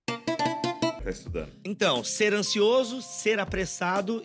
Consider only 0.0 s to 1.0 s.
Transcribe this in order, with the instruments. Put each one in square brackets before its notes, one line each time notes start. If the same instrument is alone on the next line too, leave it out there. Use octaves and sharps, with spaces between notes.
[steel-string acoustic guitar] A#3
E4
D4
E4
F4
E4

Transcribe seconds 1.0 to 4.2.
que tá estudando? Então, ser ansioso, ser apressado